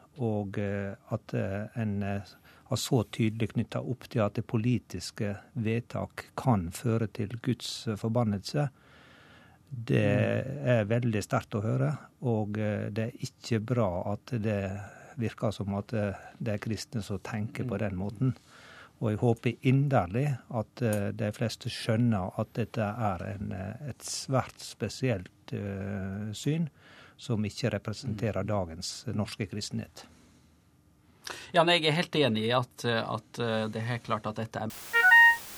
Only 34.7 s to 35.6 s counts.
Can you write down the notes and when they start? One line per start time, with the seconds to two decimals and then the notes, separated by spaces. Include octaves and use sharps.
34.94 A#4
35.02 F#5
35.11 A#5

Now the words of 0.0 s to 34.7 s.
Og at en har så tydelig knytta opp til at det politiske vedtak kan føre til Guds forbannelse. Det er veldig sterkt å høre, og eh, det er ikke bra at det virker som at det er kristne som tenker på den måten. Og jeg håper inderlig at uh, de fleste skjønner at dette er en, et svært spesielt uh, syn, som ikke representerer dagens norske kristenhet. Ja, Jeg er helt enig i at, at det er helt klart at dette er